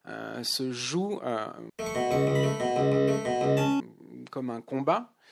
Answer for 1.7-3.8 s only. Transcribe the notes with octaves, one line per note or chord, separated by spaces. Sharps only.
A3
C#6
B2
C#2 C#6
C#2
B5
A3
B2
C#2
C#2
A3
B2
C#2
C#4 A5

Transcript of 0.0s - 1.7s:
se joue